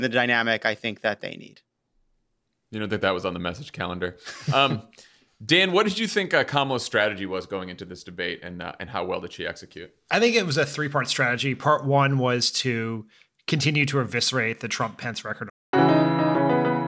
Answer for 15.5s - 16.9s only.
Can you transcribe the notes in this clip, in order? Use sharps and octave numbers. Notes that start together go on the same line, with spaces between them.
C#3 E3 F#4
D#4
D#4
C#3 E3 C#4
B3
B3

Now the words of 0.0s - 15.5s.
the dynamic I think that they need. You don't think that was on the message calendar? Um, Dan, what did you think uh, Kamala's strategy was going into this debate, and uh, and how well did she execute? I think it was a three part strategy. Part one was to continue to eviscerate the Trump Pence record